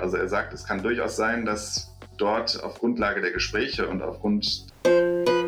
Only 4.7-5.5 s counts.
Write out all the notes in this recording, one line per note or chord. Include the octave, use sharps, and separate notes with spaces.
F3 C5
F3 B4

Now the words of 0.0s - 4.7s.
Also er sagt, es kann durchaus sein, dass dort auf Grundlage der Gespräche und aufgrund